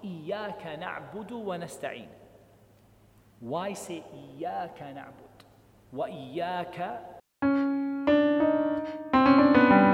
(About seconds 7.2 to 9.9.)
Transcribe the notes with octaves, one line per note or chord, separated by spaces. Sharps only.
C#4
D4
D#4
C4
C#4
D4
B3
G3